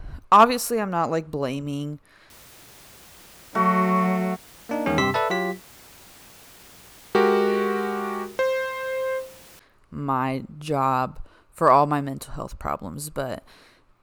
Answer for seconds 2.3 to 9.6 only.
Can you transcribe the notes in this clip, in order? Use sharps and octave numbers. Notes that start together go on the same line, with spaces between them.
F#3 A3 F#4
A#3 D4 D#4
E2 D#3 G#3 C#4
G2 C3 G4 C6 E6 B6
A4 B4 D5 E5 A5
F#3 F4 G4 B6
G#3 F#4 G4 A#4
C5